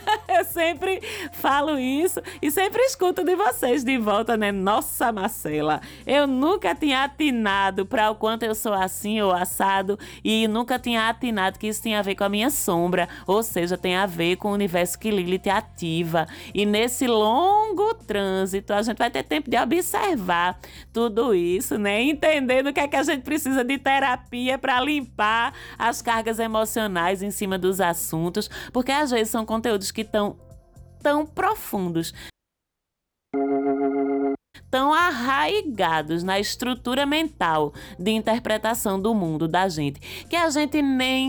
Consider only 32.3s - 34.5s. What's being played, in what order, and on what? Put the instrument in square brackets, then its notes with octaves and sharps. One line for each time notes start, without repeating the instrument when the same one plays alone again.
[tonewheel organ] C#4 G#4 F5